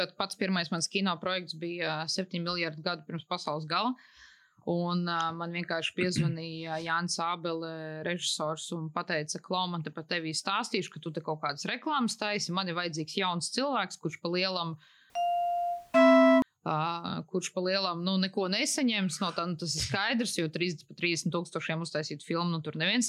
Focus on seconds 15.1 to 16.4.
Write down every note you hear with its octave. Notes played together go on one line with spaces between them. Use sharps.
F5
C4 E5 B5